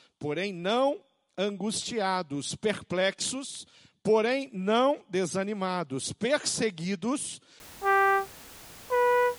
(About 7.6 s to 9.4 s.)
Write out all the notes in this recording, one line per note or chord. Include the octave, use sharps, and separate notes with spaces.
G4
B4